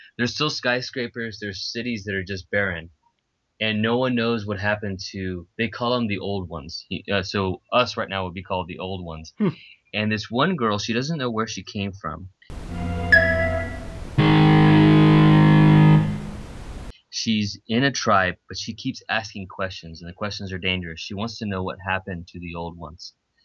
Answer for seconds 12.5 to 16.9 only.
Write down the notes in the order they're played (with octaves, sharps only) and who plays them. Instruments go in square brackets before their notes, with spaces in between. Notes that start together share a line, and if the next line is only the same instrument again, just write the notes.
[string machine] F2 B3 F5
[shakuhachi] E5 [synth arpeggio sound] G#6
[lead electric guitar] D#3 G#3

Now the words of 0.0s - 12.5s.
there's still skyscrapers there's cities that are just barren and no one knows what happened to they call them the old ones. He- uh, so us right now would be called the old ones. Hmm. and this one girl she doesn't know where she came from.